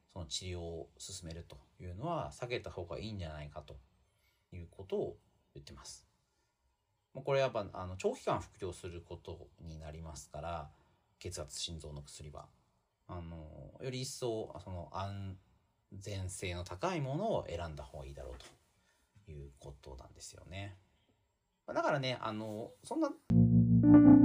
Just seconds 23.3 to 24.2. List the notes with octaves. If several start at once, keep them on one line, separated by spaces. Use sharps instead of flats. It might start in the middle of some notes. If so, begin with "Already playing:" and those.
Already playing: C2 A#2 F3 A#3
D4
D4
C4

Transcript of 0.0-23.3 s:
その治療を進めるというのは避けた方がいいんじゃないかということを言ってます。これやっぱあの長期間服用することになりますから血圧心臓の薬はあのより一層その安全性の高いものを選んだ方がいいだろうということなんですよね。だからねあのそんな